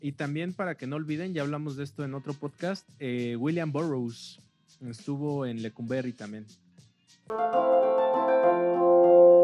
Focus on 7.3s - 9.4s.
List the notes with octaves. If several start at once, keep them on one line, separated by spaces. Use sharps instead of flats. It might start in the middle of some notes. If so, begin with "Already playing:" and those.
Already playing: A3
F5
C4 E4 F5
F5
A3 G5
A5
C4 E4 A5
G5
F3 F5
C4 F4
F3 F5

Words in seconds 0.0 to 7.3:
Y también para que no olviden, ya hablamos de esto en otro podcast, eh, William Burroughs estuvo en Lecumberri también.